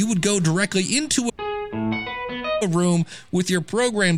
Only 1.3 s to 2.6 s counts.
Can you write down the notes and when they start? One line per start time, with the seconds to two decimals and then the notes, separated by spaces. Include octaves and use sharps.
1.39 G#4
1.73 A2
1.92 F#5
2.07 B4
2.29 B3
2.44 D#5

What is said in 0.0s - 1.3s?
you would go directly into